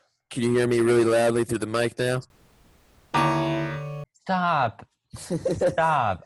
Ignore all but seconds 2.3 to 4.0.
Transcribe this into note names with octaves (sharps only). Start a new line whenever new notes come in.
D#2 D3 E4 C#5 A#5 D6